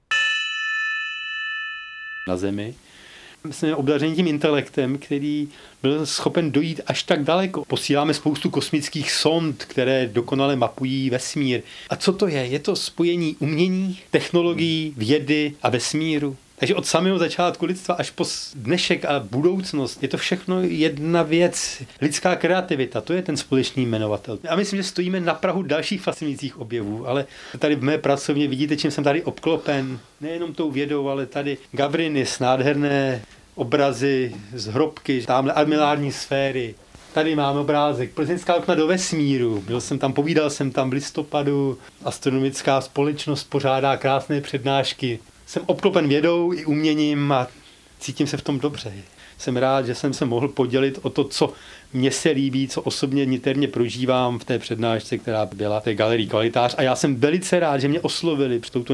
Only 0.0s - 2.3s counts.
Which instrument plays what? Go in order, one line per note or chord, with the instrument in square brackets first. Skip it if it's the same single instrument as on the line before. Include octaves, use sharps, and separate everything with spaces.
[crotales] E6 A6 D#7 E7 F#7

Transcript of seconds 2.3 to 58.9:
na Zemi jsme obdařeni tím intelektem, který byl schopen dojít až tak daleko. Posíláme spoustu kosmických sond, které dokonale mapují vesmír. A co to je? Je to spojení umění, technologií, vědy a vesmíru. Takže od samého začátku lidstva až po dnešek a budoucnost je to všechno jedna věc. Lidská kreativita, to je ten společný jmenovatel. A myslím, že stojíme na Prahu dalších fascinujících objevů, ale tady v mé pracovně vidíte, čím jsem tady obklopen. Nejenom tou vědou, ale tady Gavriny, nádherné obrazy z hrobky, tamhle admirální sféry. Tady máme obrázek Plzeňská okna do vesmíru. Byl jsem tam, povídal jsem tam v listopadu. Astronomická společnost pořádá krásné přednášky. Jsem obklopen vědou i uměním a cítím se v tom dobře. Jsem rád, že jsem se mohl podělit o to, co mně se líbí, co osobně niterně prožívám v té přednášce, která byla v té galerii Kvalitář. A já jsem velice rád, že mě oslovili před touto